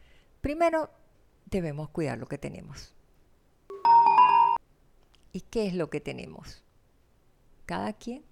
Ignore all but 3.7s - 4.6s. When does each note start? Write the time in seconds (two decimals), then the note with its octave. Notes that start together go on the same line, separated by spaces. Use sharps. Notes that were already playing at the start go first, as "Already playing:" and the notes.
Already playing: G4
3.85 A#5
4.06 A5
4.18 B5
4.29 A#5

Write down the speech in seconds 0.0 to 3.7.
Primero, debemos cuidar lo que tenemos.